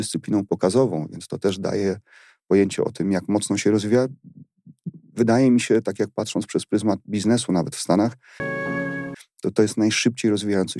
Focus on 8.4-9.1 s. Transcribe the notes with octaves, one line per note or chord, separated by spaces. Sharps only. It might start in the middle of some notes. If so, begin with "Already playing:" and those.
Already playing: C3 D#3 F#3 A3 C#5
C#3 F3 A#3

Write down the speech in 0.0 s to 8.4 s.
dyscypliną pokazową, więc to też daje pojęcie o tym, jak mocno się rozwija wydaje mi się, tak jak patrząc przez pryzmat biznesu nawet w Stanach,